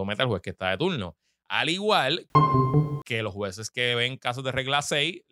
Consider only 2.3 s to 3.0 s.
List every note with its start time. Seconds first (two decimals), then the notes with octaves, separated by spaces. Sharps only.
2.35 D3 C6
2.54 C3
2.74 D3